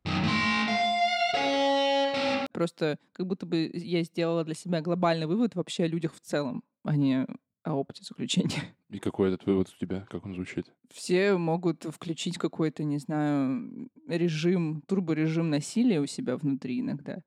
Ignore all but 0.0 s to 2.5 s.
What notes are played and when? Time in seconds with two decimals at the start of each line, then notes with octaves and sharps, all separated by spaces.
0.06 F#2 D#3
0.24 A3 C6
0.68 F5
1.35 C#5 G#5
2.14 C4 C#5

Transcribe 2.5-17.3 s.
просто как будто бы я сделала для себя глобальный вывод вообще о людях в целом а не о опыте заключения. И какой этот вывод у тебя? Как он звучит? Все могут включить какой-то, не знаю, режим, турборежим насилия у себя внутри иногда.